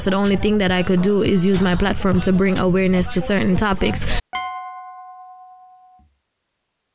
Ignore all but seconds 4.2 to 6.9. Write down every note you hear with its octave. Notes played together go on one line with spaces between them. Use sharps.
F#5 C6